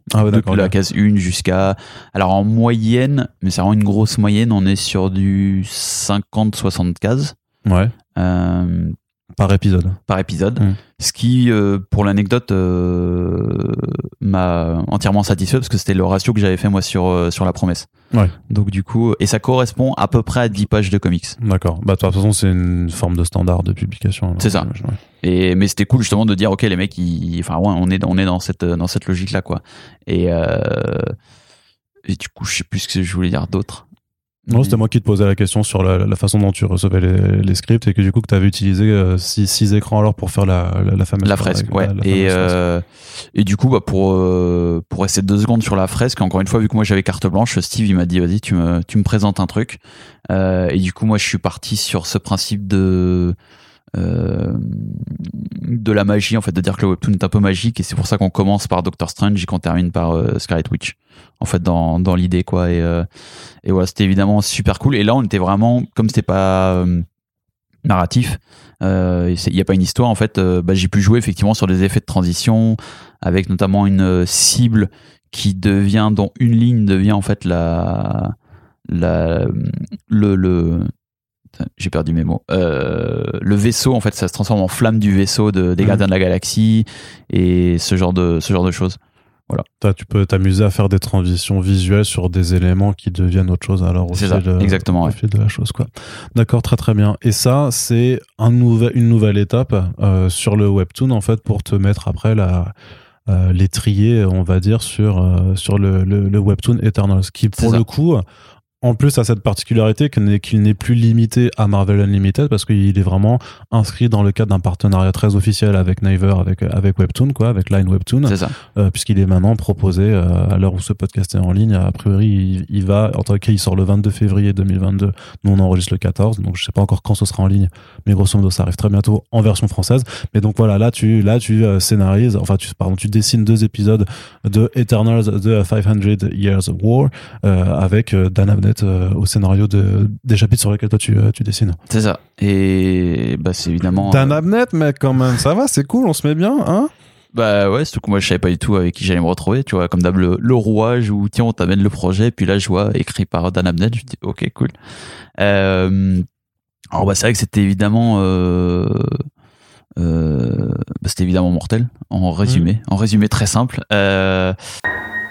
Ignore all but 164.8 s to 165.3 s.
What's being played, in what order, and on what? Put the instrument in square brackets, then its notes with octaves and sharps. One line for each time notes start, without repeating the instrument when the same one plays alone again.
[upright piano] A#6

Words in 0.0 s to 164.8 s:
Ah ouais, d'accord. la case 1 jusqu'à. Alors en moyenne, mais c'est vraiment une grosse moyenne, on est sur du 50-60 cases. Ouais, par épisode. par épisode. Mm. Ce qui, euh, pour l'anecdote, euh, m'a entièrement satisfait parce que c'était le ratio que j'avais fait moi sur, euh, sur la promesse. Ouais. Donc du coup, et ça correspond à peu près à 10 pages de comics. D'accord. Bah, de toute façon, c'est une forme de standard de publication. C'est ça. ouais. Et mais c'était cool justement de dire ok les mecs, ils, enfin ouais, on est on est dans cette dans cette logique là quoi. Et et du coup, je sais plus ce que je voulais dire d'autre. Non, c'était moi qui te posais la question sur la, la façon dont tu recevais les, les scripts et que du coup que tu avais utilisé euh, six, six écrans alors pour faire la, la, la fameuse La fresque, ouais. et, euh, et du coup, bah, pour, euh, pour rester deux secondes sur la fresque, encore une fois, vu que moi j'avais carte blanche, Steve il m'a dit vas-y, tu me, tu me présentes un truc. Euh, et du coup, moi je suis parti sur ce principe de. Euh, de la magie en fait de dire que le webtoon est un peu magique et c'est pour ça qu'on commence par Doctor Strange et qu'on termine par euh, Scarlet Witch. En fait dans, l'idée quoi et, euh, c'était évidemment super cool. Et là on était vraiment comme c'était pas narratif il n'y a pas une histoire en fait bah, j'ai pu jouer effectivement sur des effets de transition avec notamment une cible qui devient dont une ligne devient en fait la la le, j'ai perdu mes mots Euh, le vaisseau en fait ça se transforme en flamme du vaisseau de, des Mhm. gardiens de la galaxie et ce genre de ce genre de choses T'as- tu peux t'amuser à faire des transitions visuelles sur des éléments qui deviennent autre chose alors au fil ça, de- exactement, au ouais. fil de la chose quoi. D'accord, très très bien. Et ça, c'est un nouvel, une nouvelle étape euh, sur le webtoon en fait pour te mettre après la euh, les trier, on va dire, sur, euh, sur le, le, le webtoon Eternals, qui pour le coup, en plus a cette particularité qu'il n'est plus limité à Marvel Unlimited parce qu'il est vraiment inscrit dans le cadre d'un partenariat très officiel avec Naver, avec, avec Webtoon, quoi, avec Line Webtoon, C'est ça. euh, puisqu'il est maintenant proposé euh, à l'heure où ce podcast est en ligne. A priori, il, il va, en tout cas, il sort le 22 février 2022. Nous, on enregistre le 14, donc je sais pas encore quand ce sera en ligne, mais grosso modo, ça arrive très bientôt en version française. Mais donc voilà, là, tu, là, tu euh, scénarises, enfin, tu, pardon, tu dessines deux épisodes de Eternals, de 500 Years of War, euh, avec Dan Abnett euh, au scénario de, des chapitres sur lesquels toi tu, euh, tu dessines. C'est ça. Et bah, c'est évidemment. Dan Abnett, mec, quand même, ça va, c'est cool, on se met bien, hein? Bah ouais, surtout que moi je savais pas du tout avec qui j'allais me retrouver, tu vois, comme d'hab le, le rouage où tiens on t'amène le projet, puis là je vois écrit par Dan Abnett, je me dis ok cool. Euh, alors bah c'est vrai que c'était évidemment euh, euh, bah, c'était évidemment mortel en résumé, en résumé très simple, euh,